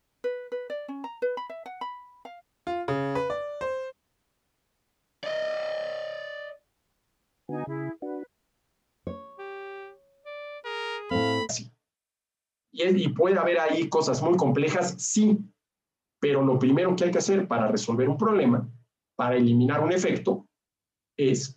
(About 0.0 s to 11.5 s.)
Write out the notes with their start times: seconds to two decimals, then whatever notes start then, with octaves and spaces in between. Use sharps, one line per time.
0.24 B4
0.52 B4
0.70 D5
0.88 C#4
1.04 A#5
1.22 B4
1.37 B5
1.50 E5
1.66 F#5
1.81 B5
2.25 F5
2.67 F4
2.88 C#3
3.15 B4
3.30 D5
3.61 C5
5.24 D5 D#5
7.49 D3 B3 D#4 F#4 G#5
7.67 C#3 E4 G#4
8.02 D4 F#4 B4
9.07 C#5
9.39 G4
10.26 D5
10.65 G#4 A#4
11.11 A2 C4 A4 F5 B5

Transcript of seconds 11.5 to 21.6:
sí. Y, y puede haber ahí cosas muy complejas, sí. Pero lo primero que hay que hacer para resolver un problema, para eliminar un efecto, es